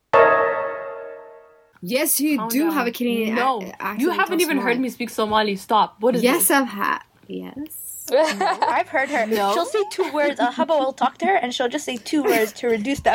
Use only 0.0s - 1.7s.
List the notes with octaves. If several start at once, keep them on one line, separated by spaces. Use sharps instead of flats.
A#4 C#5 D#5 E5 A5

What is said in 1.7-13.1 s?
Yes, you Calm do down. have a Canadian No, ac- accent. you haven't even heard me speak Somali. Stop. What is it? Yes, this? I've had. Yes. I've heard her. No. She'll say two words. Uh, Hubba will talk to her, and she'll just say two words to reduce the